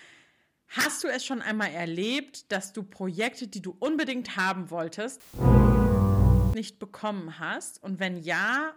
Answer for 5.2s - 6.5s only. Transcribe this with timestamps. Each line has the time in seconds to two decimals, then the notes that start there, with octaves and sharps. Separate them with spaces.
5.38 F1 A#1 B2 G#3 B3
5.80 G2
6.15 B1